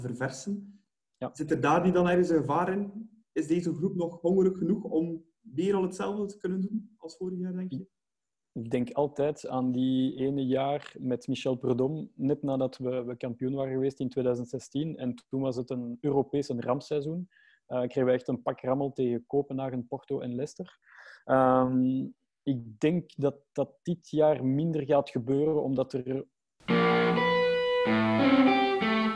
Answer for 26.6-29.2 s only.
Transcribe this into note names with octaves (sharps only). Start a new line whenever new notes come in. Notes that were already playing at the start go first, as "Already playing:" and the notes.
F3 A#3
B4
A2
C4 C#4
G4
A3